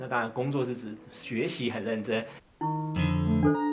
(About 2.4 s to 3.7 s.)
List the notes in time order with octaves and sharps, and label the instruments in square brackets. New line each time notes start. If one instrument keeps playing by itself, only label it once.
[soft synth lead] D#3 [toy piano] E4 C#6
[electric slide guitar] F2 D3
[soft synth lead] A3
[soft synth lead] D#3 [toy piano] D4 A4 C5
[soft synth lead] A#5